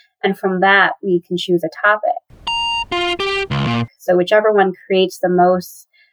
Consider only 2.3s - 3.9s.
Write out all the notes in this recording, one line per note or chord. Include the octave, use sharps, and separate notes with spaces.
A#5
F4
G4
C#2
A#2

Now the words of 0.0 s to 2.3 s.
And from that, we can choose a topic.